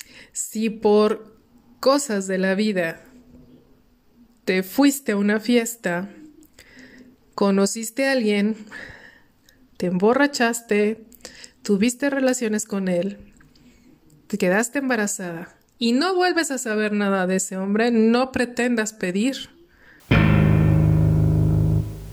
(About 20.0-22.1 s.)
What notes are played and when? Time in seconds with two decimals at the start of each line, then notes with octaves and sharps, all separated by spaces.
20.11 G#1 D#2 A2